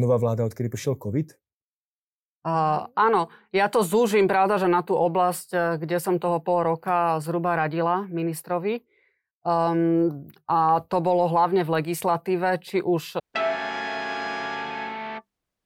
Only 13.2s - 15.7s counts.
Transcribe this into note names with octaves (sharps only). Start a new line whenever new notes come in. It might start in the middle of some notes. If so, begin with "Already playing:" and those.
F#2 A3 G4 E5 F5 G#5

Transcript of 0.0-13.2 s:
nová vláda, odkedy prišiel COVID? Uh, áno, ja to zúžim, pravda, že na tú oblasť, eh, kde som toho pol roka zhruba radila ministrovi. Um, a to bolo hlavne v legislatíve, či už